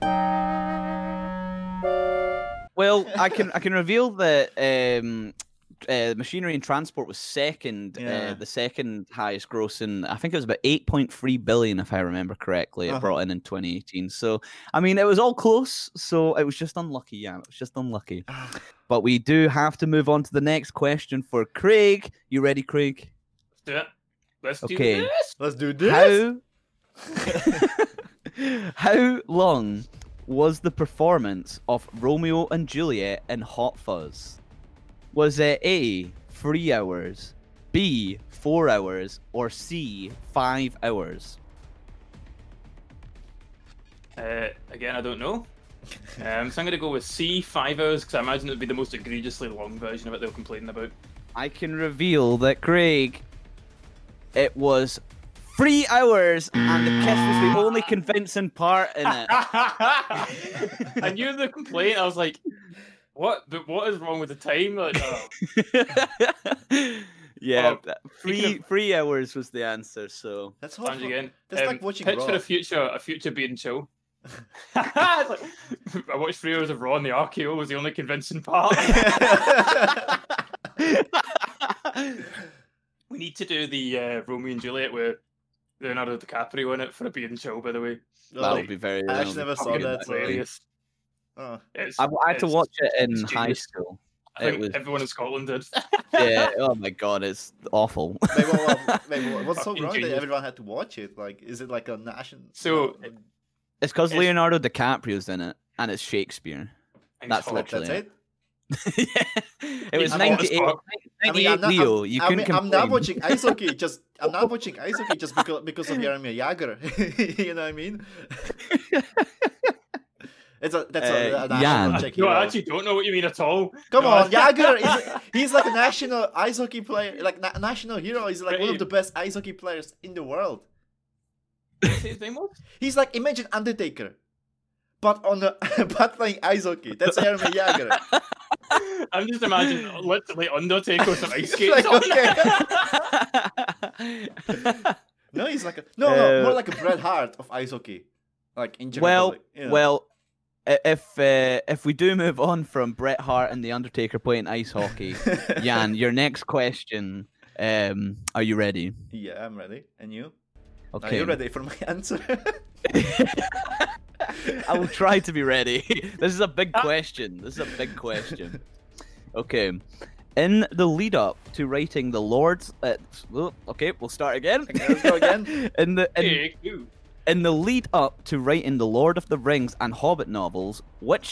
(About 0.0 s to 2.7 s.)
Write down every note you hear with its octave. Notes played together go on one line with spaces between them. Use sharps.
F#3 D#4 G5
F#3 D5 F5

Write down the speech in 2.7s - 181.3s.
Well, I can I can reveal that um, uh, machinery and transport was second, Yeah. uh, the second highest grossing. I think it was about eight point three billion, if I remember correctly. It Uh-huh. brought in in twenty eighteen. So I mean, it was all close. So it was just unlucky. Yeah, it was just unlucky. But we do have to move on to the next question for Craig. You ready, Craig? Let's do it. Let's do Okay. this. Let's do this. How how long was the performance of Romeo and Juliet in Hot Fuzz? Was it A three hours, B four hours, or C five hours? Uh, again, I don't know. Um, so I'm going to go with C, five hours, because I imagine it would be the most egregiously long version of it they were complaining about. I can reveal that Craig, it was three hours, and the kiss was the only convincing part in it. I knew the complaint. I was like, "What? But what is wrong with the time?" Like, oh, yeah, Oh, three speaking three hours was the answer. So That's hot. times again. That's Um, like watching pitch Raw. for the future. A future being chill. Like, I watched three hours of Raw, and the RKO was the only convincing part. We need to do the uh, Romeo and Juliet with Leonardo DiCaprio in it for a being chill. By the way, that would be very. I actually um, never saw that. So, hilarious. oh. It's, I, I had to watch it in it's high school. I think It was everyone in Scotland did. yeah. Oh my god, it's awful. Wait, what, what, wait, what- what's so Fucking wrong that everyone had to watch it? Like, is it like a national? So- It's because It's- Leonardo DiCaprio's in it, and it's Shakespeare. And That's literally that's it. yeah. It was I'm on the 98, spot. 98 I'm not, Leo. I'm, you I couldn't mean, I'm not watching ice hockey. Just I'm not watching ice hockey just because because of Jaromir Jagr. you know what I mean? it's a that's a, Uh, a national Jan. I, no, I actually don't know what you mean at all. Come No, on, I- Jagr is he's like a national ice hockey player, like na- national hero. He's like one of the best ice hockey players in the world. What's his name was? He's like imagine Undertaker, but on the but playing ice hockey. That's Jaromir Jagr. I'm just imagining literally Undertaker with some ice skates Like, on. okay. No, he's like a no, no, Uh, more like a Bret Hart of ice hockey, like in Czech well, Republic, you know. well, if uh, if we do move on from Bret Hart and the Undertaker playing ice hockey, Jan, your next question. Um, are you ready? yeah, I'm ready. And you? Okay. Are Okay. you ready for my answer? I will try to be ready. This is a big question. This is a big question. Okay. In the lead up to writing the Lord's, uh, okay, we'll start again. Okay, let's go again. in the in, in the lead up to writing the Lord of the Rings and Hobbit novels, which